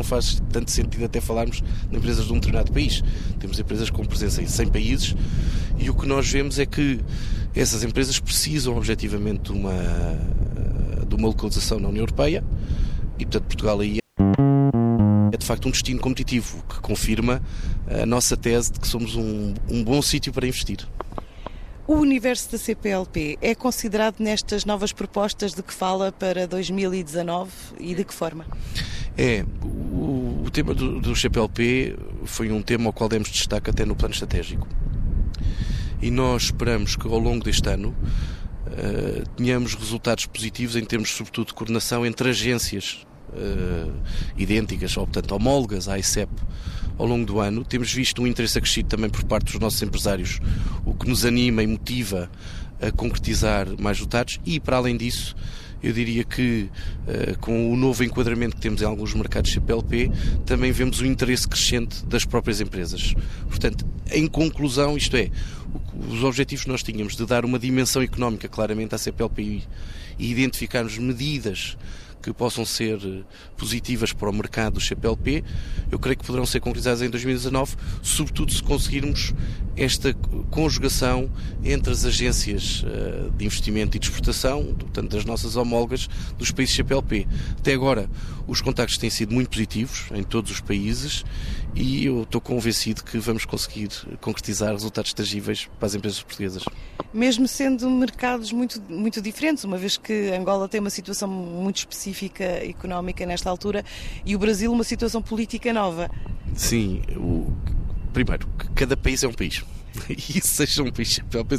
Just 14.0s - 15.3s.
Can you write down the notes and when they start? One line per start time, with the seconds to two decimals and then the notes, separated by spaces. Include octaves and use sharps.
14.19 G2
14.38 C#3
14.74 A#2
14.99 G#2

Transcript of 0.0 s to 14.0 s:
faz tanto sentido até falarmos de empresas de um determinado país. Temos empresas com presença em 100 países e o que nós vemos é que essas empresas precisam objetivamente de uma, de uma localização na União Europeia e portanto Portugal aí